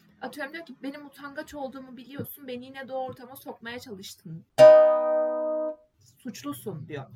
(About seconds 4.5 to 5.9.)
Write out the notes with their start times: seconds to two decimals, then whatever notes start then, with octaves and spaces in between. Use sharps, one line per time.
4.58 B3 D#4 G5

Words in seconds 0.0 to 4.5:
Atıyorum diyor ki benim utangaç olduğumu biliyorsun. Beni yine o ortama sokmaya çalıştın.